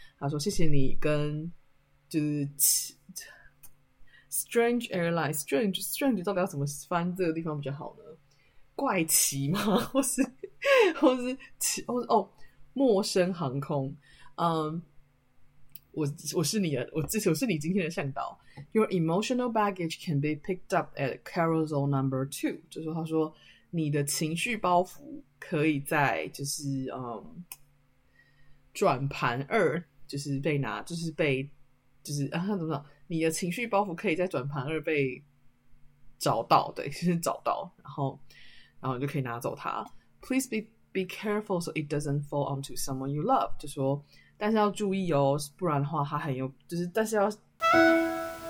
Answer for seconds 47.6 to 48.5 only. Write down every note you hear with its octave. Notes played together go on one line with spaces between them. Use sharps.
E5
E4 F#5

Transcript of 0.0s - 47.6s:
他说：“谢谢你跟就是 strange airlines, strange strange 到底要怎么翻这个地方比较好呢？怪奇吗？或是？”或是奇，或是哦，陌生航空。嗯，我我是你的，我这我是你今天的向导。Your emotional baggage can be picked up at carousel number two。就是说，他说你的情绪包袱可以在就是嗯转盘二，就是被拿，就是被就是啊怎么讲？你的情绪包袱可以在转盘二被找到，对，就是找到，然后然后你就可以拿走它。Please be be careful so it doesn't fall onto someone you love。就说，但是要注意哦，不然的话，它很有，就是，但是要